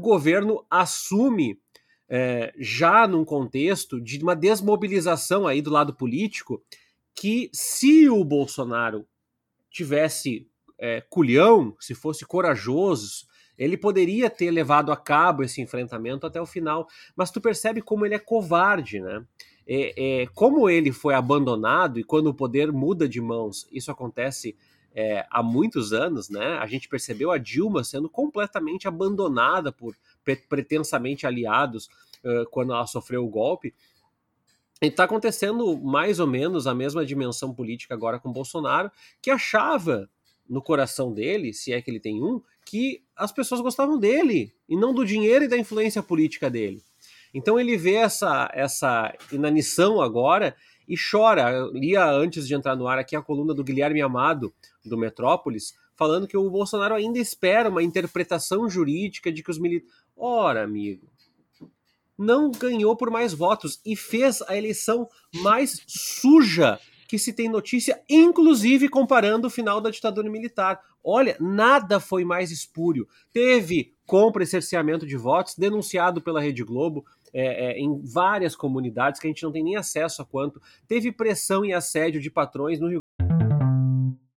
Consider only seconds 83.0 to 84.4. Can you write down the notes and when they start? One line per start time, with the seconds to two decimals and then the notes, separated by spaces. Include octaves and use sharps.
83.20 F2
83.30 E3
83.40 A2
83.50 D3
83.61 C3